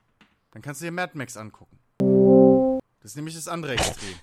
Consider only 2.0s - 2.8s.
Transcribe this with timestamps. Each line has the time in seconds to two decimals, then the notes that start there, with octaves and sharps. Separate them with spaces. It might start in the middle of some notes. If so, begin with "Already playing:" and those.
Already playing: C3 G3
2.24 C4